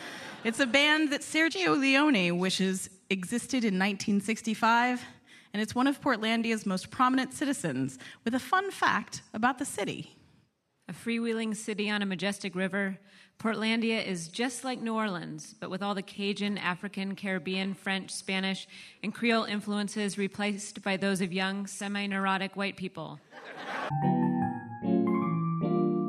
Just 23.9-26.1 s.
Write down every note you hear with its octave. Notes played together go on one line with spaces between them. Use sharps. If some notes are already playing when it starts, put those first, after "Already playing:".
Already playing: D3 G5 A5
F#3 B3 E4 A#5
A5
A#2 G#5
F#3 A3 C#4 F4
C6
C#6
E3 D6
G3 A#3 D4 F4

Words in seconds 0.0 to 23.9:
It's a band that Sergio Leone wishes existed in 1965, and it's one of Portlandia's most prominent citizens, with a fun fact about the city. A freewheeling city on a majestic river, Portlandia is just like New Orleans, but with all the Cajun, African, Caribbean, French, Spanish, and Creole influences replaced by those of young, semi neurotic white people.